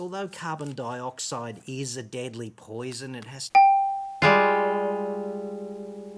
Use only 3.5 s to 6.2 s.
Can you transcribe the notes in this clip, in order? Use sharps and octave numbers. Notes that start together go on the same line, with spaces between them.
G5
G3 G#3 F4